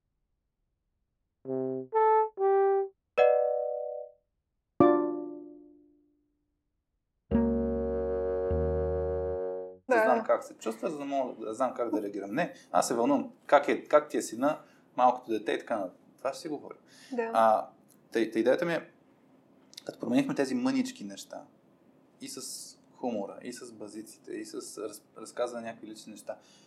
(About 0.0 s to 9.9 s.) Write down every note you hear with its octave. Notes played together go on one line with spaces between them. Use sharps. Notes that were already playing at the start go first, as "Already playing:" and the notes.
C3
A4
G4
B4 D5 D#5 F#5
D4 F4 F#4 D5 D6
C#2 F#2 A#3
D#2